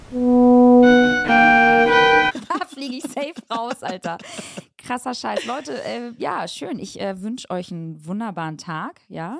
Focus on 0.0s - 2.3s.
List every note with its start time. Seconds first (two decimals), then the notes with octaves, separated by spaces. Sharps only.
0.14 B3
0.84 F#5
1.26 A#3 G5
1.55 A#4
1.90 B4 G5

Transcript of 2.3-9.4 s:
da fliege ich safe raus, Alter. Krasser Scheiß. Leute, äh, ja, schön. Ich äh, wünsche euch einen wunderbaren Tag, ja.